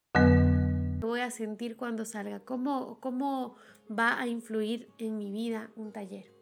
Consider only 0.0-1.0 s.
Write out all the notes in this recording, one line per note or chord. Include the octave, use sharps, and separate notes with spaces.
F2 D3 F#3 B3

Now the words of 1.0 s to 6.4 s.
voy a sentir cuando salga? ¿Cómo, ¿Cómo va a influir en mi vida un taller?